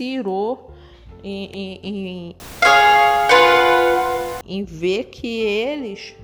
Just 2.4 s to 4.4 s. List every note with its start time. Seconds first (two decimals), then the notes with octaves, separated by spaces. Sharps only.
2.62 G#4 C#5 F5
3.29 F4 B4 F#5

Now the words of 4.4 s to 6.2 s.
em ver que eles,